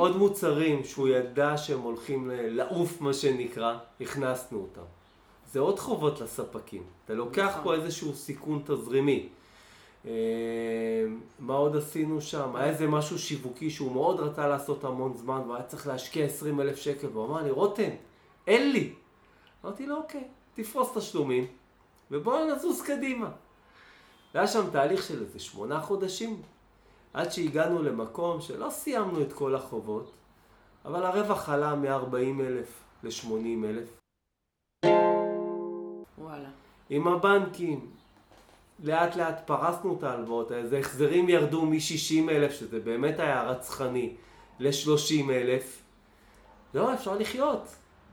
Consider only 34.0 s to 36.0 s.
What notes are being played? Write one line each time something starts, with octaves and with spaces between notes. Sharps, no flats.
F3 G#3 F5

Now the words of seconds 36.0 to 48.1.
וואלה. עם הבנקים. לאט לאט פרסנו את ההלוואות האלה, זה החזרים ירדו מ-60 אלף, שזה באמת היה רצחני, ל-30 אלף. לא, אפשר לחיות.